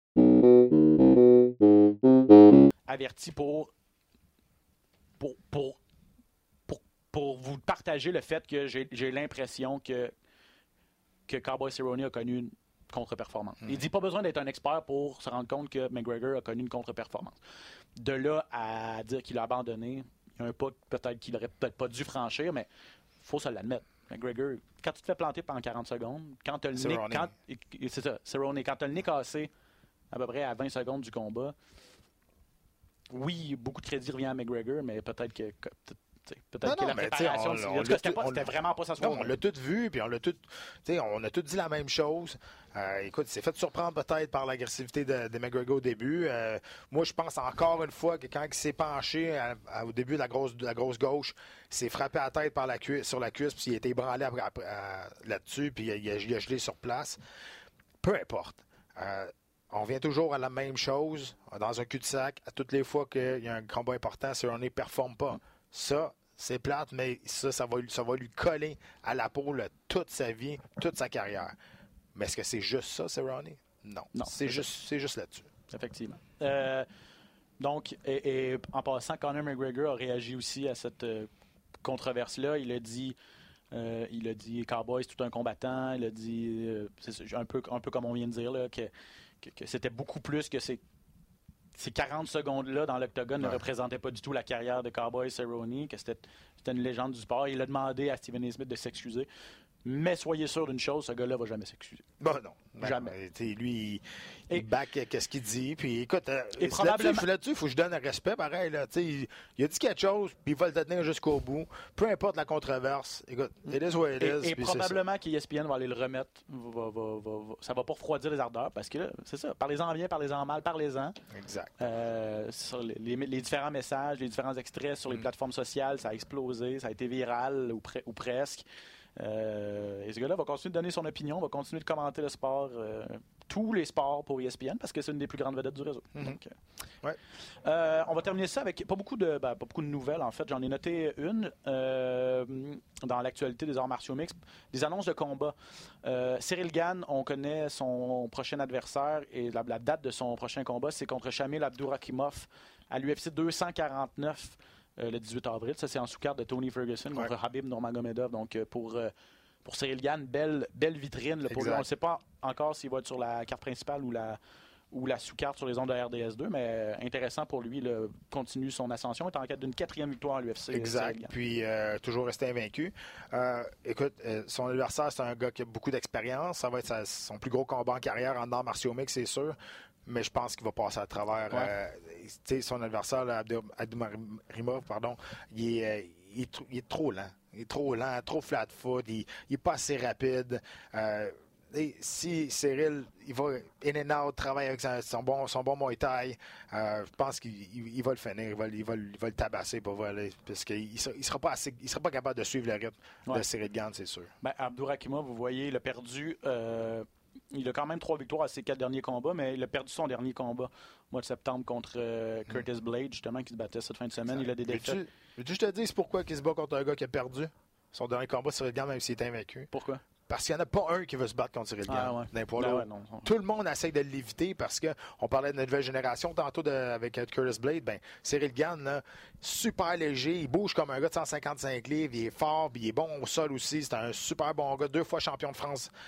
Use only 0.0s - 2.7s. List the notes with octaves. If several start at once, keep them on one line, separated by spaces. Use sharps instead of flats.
B1
B2
D#2
C2
B2
G#2
C3
G#2
C#2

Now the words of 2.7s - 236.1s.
averti pour pour, pour, vous partager le fait que j'ai l'impression que, que Cowboy Cerrone a connu contre-performance. Il dit pas besoin d'être un expert pour se rendre compte que McGregor a connu une contre-performance. De là à dire qu'il a abandonné, il y a un pas peut-être qu'il aurait peut-être pas dû franchir, mais faut se l'admettre. McGregor, quand tu te fais planter pendant 40 secondes, quand tu as le nez, quand, c'est ça, Cerrone, quand t'as le nez cassé à peu près à 20 secondes du combat, oui, beaucoup de crédit revient à McGregor, mais peut-être que peut-être que la préparation, sais, on- en on tout cas, c'était pas- on vraiment pas sa Non, on l'a tout vu, puis on l'a tout. on a tout dit la même chose. Euh, écoute, il s'est fait surprendre peut-être par l'agressivité de, de McGregor au début. Euh, moi, je pense encore une fois que quand il s'est penché à- à- au début de la grosse, de la grosse gauche, il s'est frappé à la tête par la cuisse, sur la cuisse, puis il a été ébranlé à- là-dessus, puis il a, il a- il a gelé sur place. Peu importe. Euh, on vient toujours à la même chose, dans un cul-de-sac, à toutes les fois qu'il y a un combat important, si on ne performe pas. Ça, c'est plate, mais ça, ça va, lui- ça va lui coller à la peau là, toute sa vie, toute sa carrière. Mais est-ce que c'est juste ça, Cerrone? Non. Non, c'est c'est juste, c'est juste là-dessus. Effectivement. Euh, donc, et, et en passant, Conor McGregor a réagi aussi à cette euh, controverse-là. Il a dit, euh, il a dit, Cowboy, c'est tout un combattant. Il a dit, c'est un peu, un peu comme on vient de dire, là, que, que, que c'était beaucoup plus que ces, ces 40 secondes-là dans l'octogone ne représentaient pas du tout la carrière de Cowboy Cerrone, que c'était c'était une légende du sport. Il a demandé à Stephen A. Smith de s'excuser. Mais soyez sûr d'une chose, ce gars-là va jamais s'excuser. Bon, non. Ben, Jamais. tu sais, lui, il, Et- back euh, qu'est-ce qu'il dit? Puis écoute, euh, Et probablement- là-dessus, il faut que je donne un respect, pareil. Là, il, il a dit quelque chose, puis il va le tenir jusqu'au bout. Peu importe la controverse. Écoute, it is what it Et, is. et probablement qu'ESPN va aller le remettre. Va- va- va- ça va pas refroidir les ardeurs parce que là, c'est ça. Parlez-en bien, parlez-en mal, parlez-en. Exact. Euh, sur les, les- les différents messages, les différents extraits Mm. sur les plateformes sociales, ça a explosé, ça a été viral ou, pre- ou presque. Euh, et ce gars-là va continuer de donner son opinion, va continuer de commenter le sport, euh, tous les sports pour ESPN parce que c'est une des plus grandes vedettes du réseau. Donc, euh. Ouais. on va terminer ça avec pas beaucoup de, ben, pas beaucoup de nouvelles en fait. J'en ai noté une euh, dans l'actualité des arts martiaux mixtes, des annonces de combat. Cyril Gann, on connaît son prochain adversaire et la, la date de son prochain combat, c'est contre Shamil Abdourakimov à l'UFC 249 euh, le 18 avril. Ça c'est en sous-carte de Tony Ferguson contre. Habib Nurmagomedov. Donc euh, pour euh, pour Cyril Gann, belle, belle vitrine. là, pour lui. On ne sait pas encore s'il va être sur la carte principale ou la, ou la sous-carte sur les ondes de RDS2, mais intéressant pour lui. là, continue son ascension. est en quête d'une quatrième victoire à l'UFC. Exact. Puis euh, toujours resté invaincu. Euh, écoute, euh, son adversaire, c'est un gars qui a beaucoup d'expérience. Ça va être sa- son plus gros combat en carrière en arts martiaux mix, c'est sûr. Mais je pense qu'il va passer à travers. Ouais. euh, son adversaire, Abdoumarimov, pardon, il est, euh, il, est tr- il est trop lent. Il est trop lent, trop flat foot. Il, il est pas assez rapide. Euh, et si Cyril, il va in and out, travaille avec son, bon, son bon Muay Thai, euh, je pense qu'il il- il va le finir, il va, il va, il va le tabasser pour voler, parce qu'il ne sera, il sera pas assez, il sera pas capable de suivre le rythme Ouais. de Cyril Gann, c'est sûr. Ben, Abdourakimov, vous voyez, il a perdu. euh, il a quand même trois victoires à ses quatre derniers combats, mais il a perdu son dernier combat au mois de septembre contre euh, Curtis Blade, justement, qui se battait cette fin de semaine. Il a des défaites. Veux-tu que je te dise pourquoi il se bat contre un gars qui a perdu son dernier combat Cyril Gann, même s'il est invaincu? Pourquoi? Parce qu'il n'y en a pas un qui veut se battre contre Cyril Gann. Ah ouais. poids Ben lourds. ouais, non. Tout le monde essaie de l'éviter parce que on parlait de la nouvelle génération tantôt de- avec Curtis Blade. Ben, Cyril Gann, là, super léger, il bouge comme un gars de 155 livres, il est fort, puis il est bon au sol aussi. C'est un super bon gars, deux fois champion de France